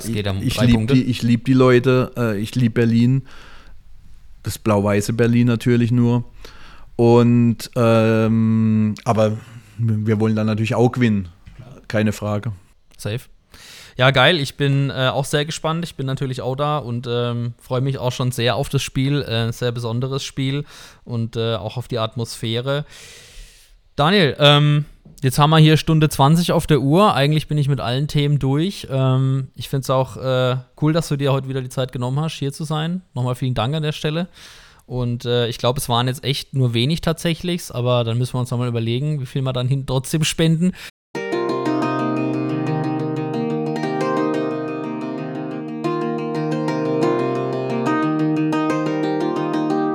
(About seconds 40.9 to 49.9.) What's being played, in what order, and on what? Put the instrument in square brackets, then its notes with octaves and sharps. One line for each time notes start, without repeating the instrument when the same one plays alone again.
[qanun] G3 A#4
C3 F4
C3 F4
C3 D#4
C3 D#4
A#3
C3
C3
D#3
D#3
D#3
D#3
D#3
A#3
D#3
D#3
A#4
C3 G4
A#3 C5
A#3 D#4
C3 D#4
C3
C3
A#3
C3
D#3
D#3
A#3
A#3
D#3 F4
A#3
A#3
D#3 A#4
A#3 C5
C3 A#4
C3
G3 F4
C3
C3
C3
A#3
A#3 D#4
D#3
D#3
D#3
D#3 D#4
D#3 C5
G3 A#4
G3 G4
A#3 F4
D#3 D#4
A#3 D#4
A#3 G4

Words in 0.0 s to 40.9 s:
Es geht um ich drei liebe die, ich lieb die Leute, äh, ich liebe Berlin. Das blau-weiße Berlin natürlich nur. Und ähm, aber wir wollen dann natürlich auch gewinnen. Keine Frage. Safe. Ja, geil. Ich bin äh, auch sehr gespannt. Ich bin natürlich auch da und ähm, freue mich auch schon sehr auf das Spiel. Äh, sehr besonderes Spiel und äh, auch auf die Atmosphäre. Daniel, ähm, jetzt haben wir hier Stunde 20 auf der Uhr. Eigentlich bin ich mit allen Themen durch. Ähm, ich finde es auch äh, cool, dass du dir heute wieder die Zeit genommen hast, hier zu sein. Nochmal vielen Dank an der Stelle. Und äh, ich glaube, es waren jetzt echt nur wenig tatsächlich, aber dann müssen wir uns nochmal überlegen, wie viel wir dann hin trotzdem spenden.